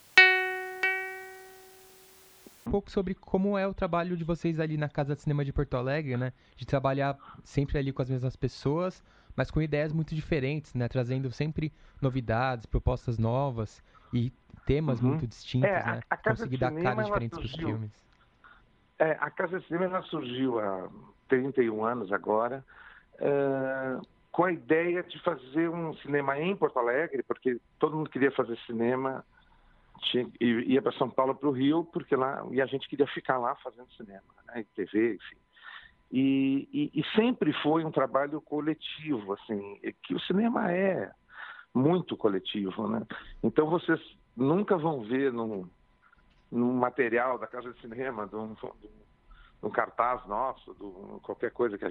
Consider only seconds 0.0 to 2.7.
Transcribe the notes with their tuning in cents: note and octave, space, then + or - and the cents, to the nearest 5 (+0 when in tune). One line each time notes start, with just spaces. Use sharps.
F#4 +10
F#4 +35